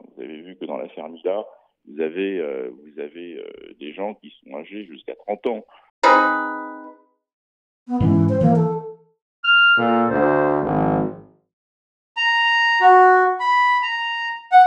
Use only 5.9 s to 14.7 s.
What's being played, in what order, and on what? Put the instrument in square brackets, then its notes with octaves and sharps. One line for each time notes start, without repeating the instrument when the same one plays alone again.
[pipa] C4 D#4 G#4 B4
[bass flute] B3
[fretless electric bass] G#2 G#3 C#4 [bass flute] E3
[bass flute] C5
[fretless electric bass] E3 [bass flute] A#3
[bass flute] A4
[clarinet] F6
[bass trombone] A#2 [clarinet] A4
[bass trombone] D2 [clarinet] C5
[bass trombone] G#1 [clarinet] F3
[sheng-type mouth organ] A#5
F#4
B5
A#5
F#5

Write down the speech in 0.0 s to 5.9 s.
Vous avez vu que dans l'affaire Mida, vous avez, euh, euh, des gens qui sont âgés jusqu'à 30 ans.